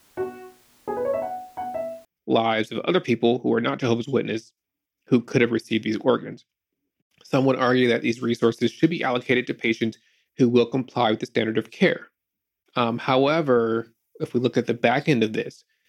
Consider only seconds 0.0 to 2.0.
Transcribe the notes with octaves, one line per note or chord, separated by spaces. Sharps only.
F#4
G#4
B4
C#5
E5
F#5
F#5
E5